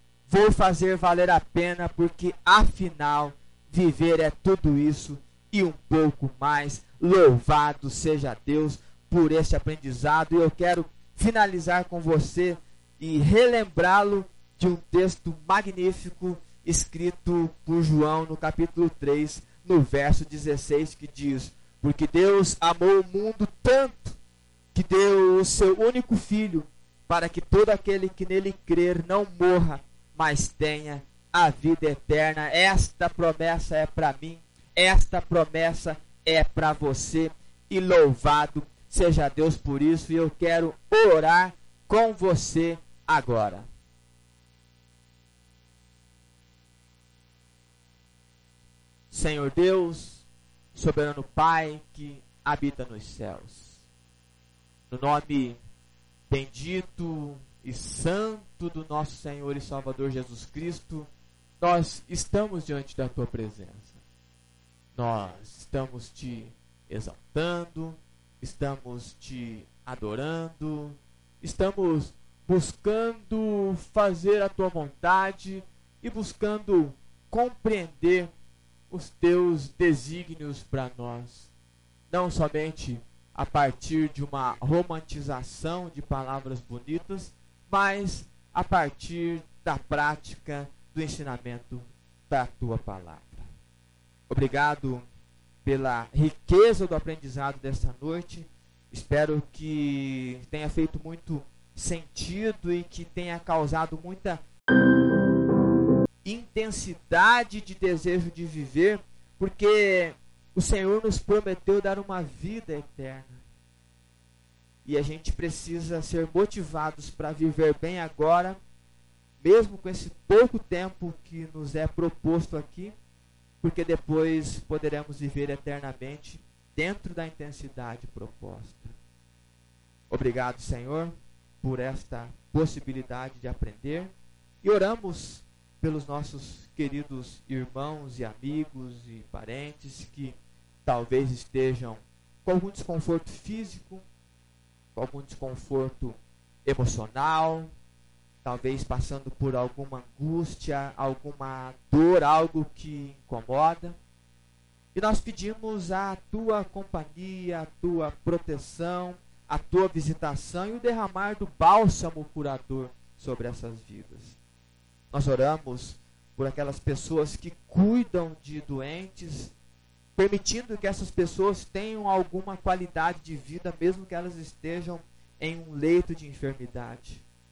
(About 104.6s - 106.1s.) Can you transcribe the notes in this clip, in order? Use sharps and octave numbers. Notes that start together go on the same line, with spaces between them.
E2 C3 E3 G3 C4 G6
E2 C3 E3 G3 C4
E2 C3 E3 G3 C4
C3 E3 G3 C4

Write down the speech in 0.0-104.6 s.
vou fazer valer a pena, porque afinal viver é tudo isso e um pouco mais. Louvado seja Deus por esse aprendizado e eu quero finalizar com você e relembrá-lo de um texto magnífico escrito por João no capítulo 3, no verso 16, que diz: Porque Deus amou o mundo tanto que deu o seu único filho, para que todo aquele que nele crer não morra, mas tenha a vida eterna. Esta promessa é para mim, esta promessa é para você, e louvado seja Deus por isso, e eu quero orar com você agora. Senhor Deus, soberano Pai que habita nos céus. No nome bendito e santo do nosso Senhor e Salvador Jesus Cristo, nós estamos diante da tua presença. Nós estamos te exaltando, estamos te adorando, estamos buscando fazer a tua vontade e buscando compreender os teus desígnios para nós. Não somente a partir de uma romantização de palavras bonitas, mas a partir da prática do ensinamento da tua palavra. Obrigado pela riqueza do aprendizado desta noite. Espero que tenha feito muito sentido e que tenha causado muita